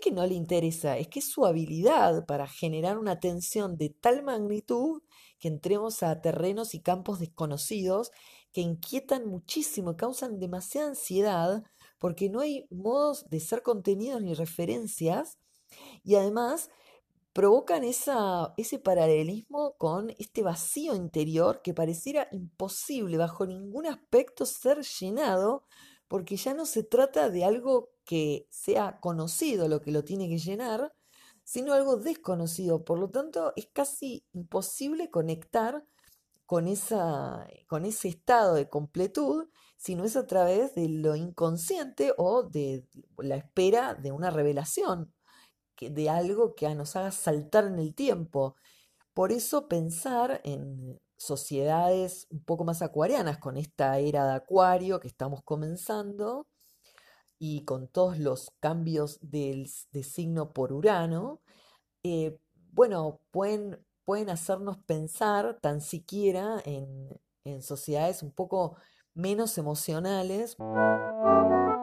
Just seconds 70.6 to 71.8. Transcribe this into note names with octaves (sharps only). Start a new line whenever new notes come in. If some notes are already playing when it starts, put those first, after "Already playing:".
Already playing: A2
A3 B4
A3
F#2 G4
B3 F#4
A4